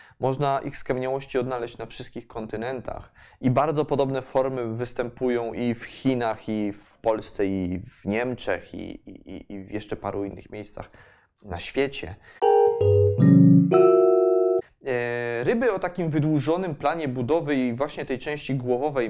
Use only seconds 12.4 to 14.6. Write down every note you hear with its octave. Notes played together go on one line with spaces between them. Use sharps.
G#4 A#4 G5 G#5 A#5
G2 G#4 B4
B2 D3 F3 G3 C#4
F4 F#4 A#4 E5 F#5 E6